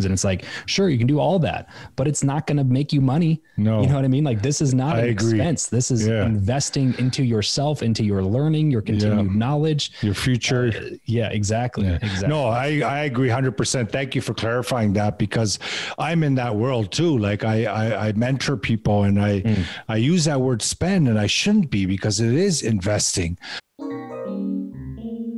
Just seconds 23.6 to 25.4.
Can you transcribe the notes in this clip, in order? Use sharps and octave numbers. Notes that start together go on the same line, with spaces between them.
C#4 D#4 A#4 C#5
B2 G5 C#6 A#6 B6
A#4 C5 D5 D#5 D#6
G3 A#3 C#4
C#2 C3
A3 A#3